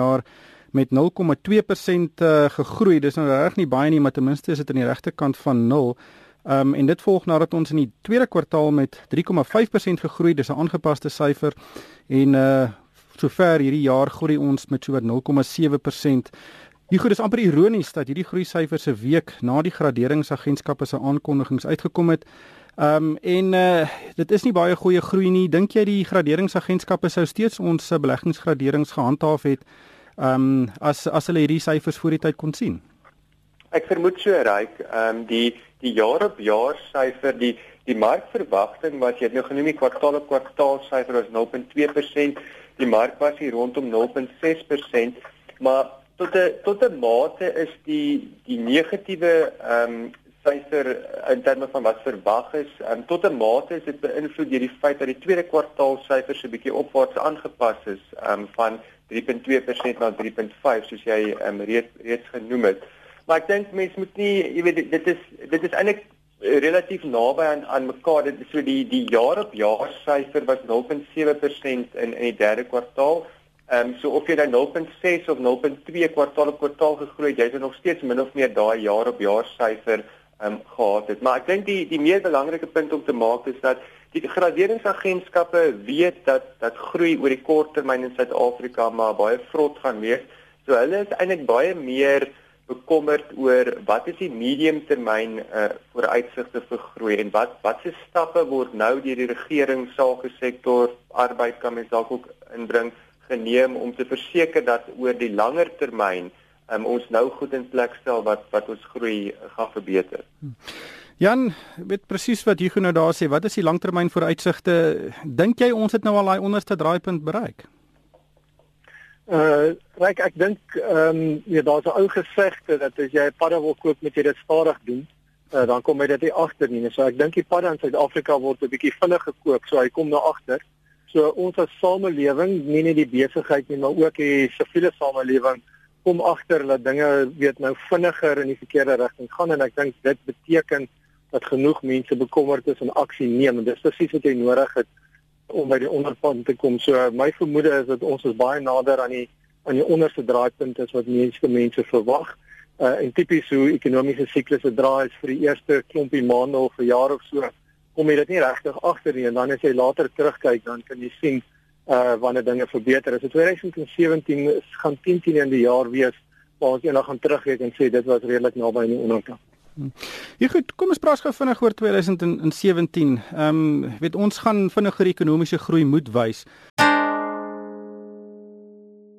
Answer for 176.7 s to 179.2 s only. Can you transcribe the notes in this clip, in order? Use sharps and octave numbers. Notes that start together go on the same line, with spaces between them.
G#3 D4 A#4 C5